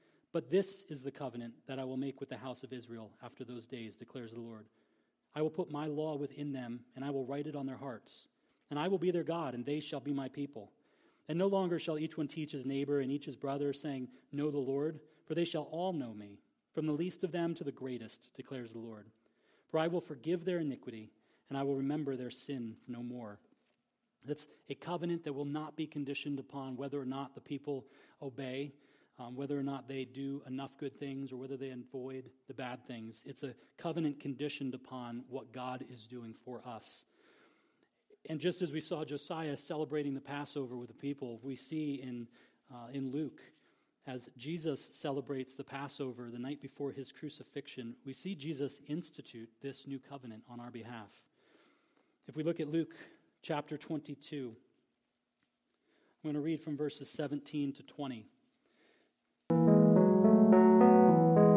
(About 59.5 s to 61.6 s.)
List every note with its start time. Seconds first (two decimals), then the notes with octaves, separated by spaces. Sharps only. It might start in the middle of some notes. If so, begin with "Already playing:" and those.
Already playing: E3 A#3
59.67 G#3
59.96 F#3
60.24 A3
60.52 F#3
60.81 B3
61.09 E3
61.36 G#3